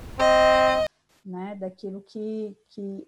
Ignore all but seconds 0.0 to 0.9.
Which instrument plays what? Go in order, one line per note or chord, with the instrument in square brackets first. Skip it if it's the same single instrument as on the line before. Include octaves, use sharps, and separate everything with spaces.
[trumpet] C4 [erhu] D#5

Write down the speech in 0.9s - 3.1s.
né? Daquilo que, que